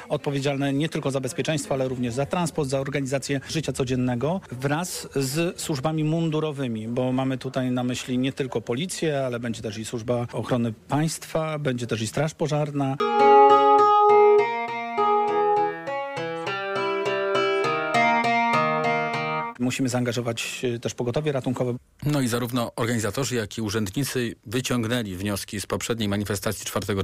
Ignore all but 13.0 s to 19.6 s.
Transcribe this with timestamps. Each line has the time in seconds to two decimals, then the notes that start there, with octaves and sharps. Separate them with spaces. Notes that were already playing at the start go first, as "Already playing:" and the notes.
Already playing: A#3 G#4
13.19 C#4
13.50 G#4
13.79 G#4
14.09 A#3
14.38 A#3
14.68 A#3
14.98 G#4
15.28 E3
15.56 E3
15.87 C#4
16.17 E3
16.47 G3
16.76 E4
17.06 G3
17.35 E4
17.64 D#3
17.94 A#3
18.24 A#3
18.53 D#3
18.84 A#3
19.14 D#3